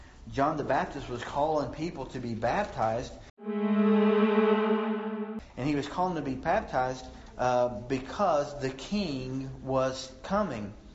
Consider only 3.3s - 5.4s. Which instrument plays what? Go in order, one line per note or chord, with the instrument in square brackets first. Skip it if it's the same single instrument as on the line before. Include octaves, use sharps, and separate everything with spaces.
[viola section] G#3 A3